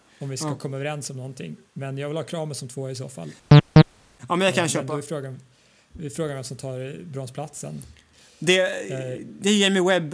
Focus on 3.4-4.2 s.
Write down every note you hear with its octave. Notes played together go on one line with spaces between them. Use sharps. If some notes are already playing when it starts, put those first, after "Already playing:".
D3
D#3